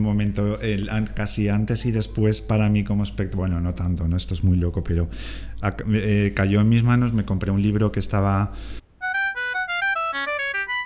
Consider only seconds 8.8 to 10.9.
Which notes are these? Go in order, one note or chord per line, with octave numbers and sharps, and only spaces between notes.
F#5
G5
B4
F#5
F5
G5
E5
C#4
D5
C#5
G4
B5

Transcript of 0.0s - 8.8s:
momento, el, casi antes y después para mí como espectador, bueno, no tanto, ¿no? Esto es muy loco, pero eh, cayó en mis manos, me compré un libro que estaba